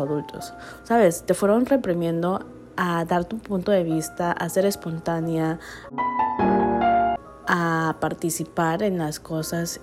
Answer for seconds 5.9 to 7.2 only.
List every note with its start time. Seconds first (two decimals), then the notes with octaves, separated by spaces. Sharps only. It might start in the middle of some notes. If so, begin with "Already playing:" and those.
Already playing: C#3 B3
5.98 B5
6.19 A5
6.39 C2 A#2 G3 A#3 D4 G#5
6.60 G#5
6.81 F5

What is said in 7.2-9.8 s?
a participar en las cosas.